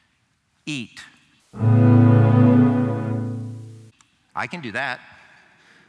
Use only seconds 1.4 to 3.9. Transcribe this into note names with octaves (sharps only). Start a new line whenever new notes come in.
A2 C#3 B3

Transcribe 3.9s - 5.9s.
I can do that.